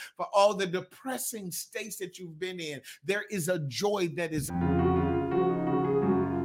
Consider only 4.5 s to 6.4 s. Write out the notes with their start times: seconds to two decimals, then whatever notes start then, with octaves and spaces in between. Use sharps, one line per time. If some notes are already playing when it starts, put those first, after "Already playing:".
Already playing: F2
4.61 C#3 F4
4.79 F#4
4.96 C#3 F4
5.14 F4
5.31 F3 F#4
5.49 D#4
5.66 C#3 F#4
5.84 G#4
6.02 F#2 F#4
6.19 F4